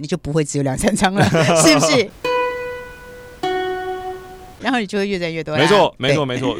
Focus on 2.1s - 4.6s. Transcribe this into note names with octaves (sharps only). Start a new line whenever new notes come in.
B4
F#4